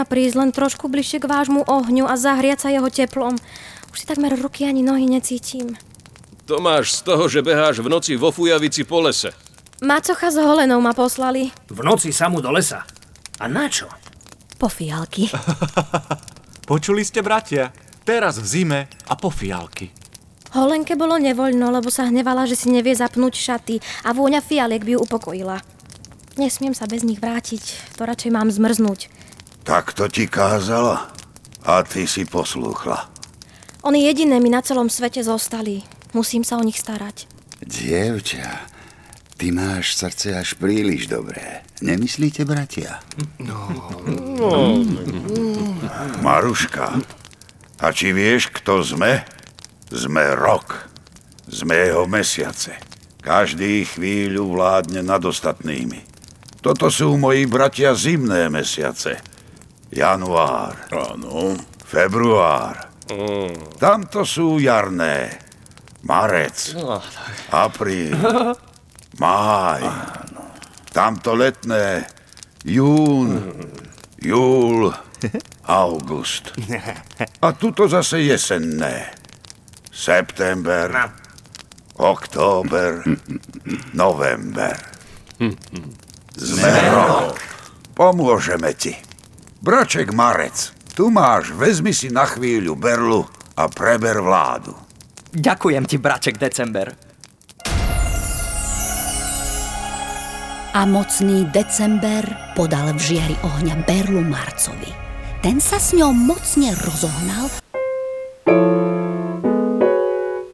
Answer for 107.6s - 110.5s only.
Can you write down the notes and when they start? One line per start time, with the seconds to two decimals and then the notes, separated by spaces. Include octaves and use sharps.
107.74 C5
108.46 F3 E4 A4 C#5 D7
109.44 G#3 B3 A4
109.80 F#4 G#4 B4 C#5